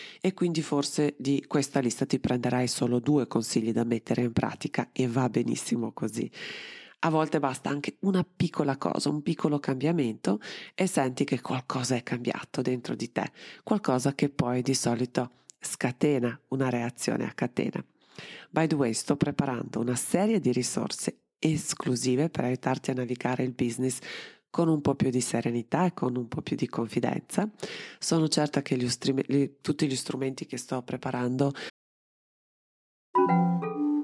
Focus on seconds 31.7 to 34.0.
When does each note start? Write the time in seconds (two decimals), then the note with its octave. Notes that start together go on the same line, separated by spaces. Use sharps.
33.15 C#4 F#4 B5
33.29 F3 B4 F#5 G5
33.62 G#4 A4
33.75 D4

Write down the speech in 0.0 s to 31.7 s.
e quindi forse di questa lista ti prenderai solo due consigli da mettere in pratica e va benissimo così. A volte basta anche una piccola cosa, un piccolo cambiamento e senti che qualcosa è cambiato dentro di te, qualcosa che poi di solito scatena una reazione a catena. By the way, sto preparando una serie di risorse esclusive per aiutarti a navigare il business con un po' più di serenità e con un po' più di confidenza. Sono certa che gli str- gli, tutti gli strumenti che sto preparando